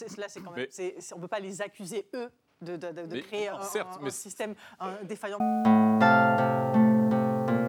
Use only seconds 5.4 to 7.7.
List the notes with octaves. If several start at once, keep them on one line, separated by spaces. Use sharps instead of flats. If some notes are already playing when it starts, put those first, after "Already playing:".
Already playing: A3 D#5 F#5
A2
C3 F5 A5
C3
A3
C3
A#2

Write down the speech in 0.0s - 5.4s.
Là, c'est quand même. On ne peut pas les accuser, eux, de, de- de- de Mais- créer un, certes, un- mais un c'est- système un, défaillant